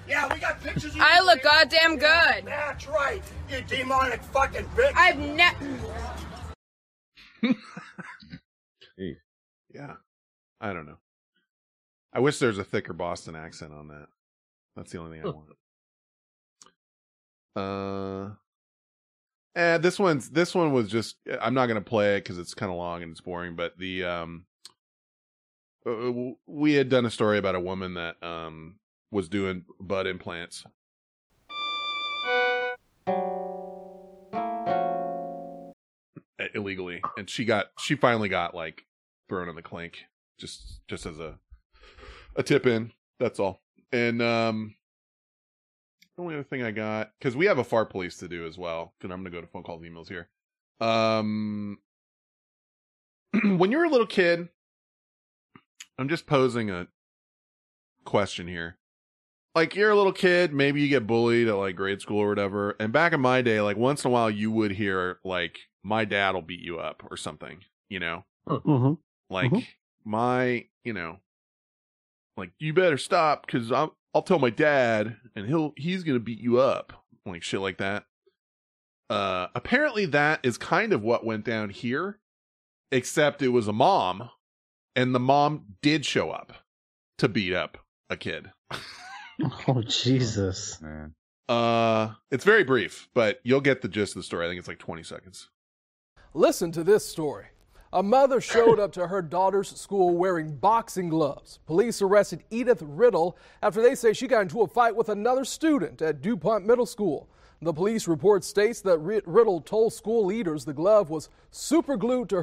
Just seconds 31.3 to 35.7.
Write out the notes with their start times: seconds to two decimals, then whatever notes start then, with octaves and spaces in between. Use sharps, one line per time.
31.53 D6
32.25 B4 F#5
33.07 F#3 G3
34.33 A3 A#3 E4
34.66 F3 C#4 F#4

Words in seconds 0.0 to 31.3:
Yeah, we got pictures of you. I look goddamn good. That's right. You demonic fucking bitch. I've never. Yeah. I don't know. I wish there's a thicker Boston accent on that. That's the only thing I want. Uh, eh, this one's this one was just. I'm not gonna play it because it's kind of long and it's boring. But the um, uh, we had done a story about a woman that um was doing butt implants